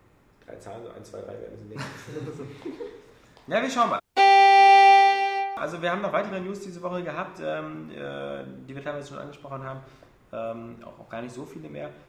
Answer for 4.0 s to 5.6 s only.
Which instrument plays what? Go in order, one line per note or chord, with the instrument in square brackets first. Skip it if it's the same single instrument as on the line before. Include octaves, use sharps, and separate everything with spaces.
[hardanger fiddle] G4